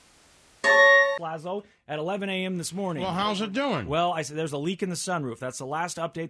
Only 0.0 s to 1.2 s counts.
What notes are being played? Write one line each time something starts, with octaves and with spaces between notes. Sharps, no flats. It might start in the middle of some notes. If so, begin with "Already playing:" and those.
C#5 A5 A#6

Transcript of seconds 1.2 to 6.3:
Lazo, at 11 a.m. this morning. Well, how's it doing? Well, I said there's a leak in the sunroof. That's the last update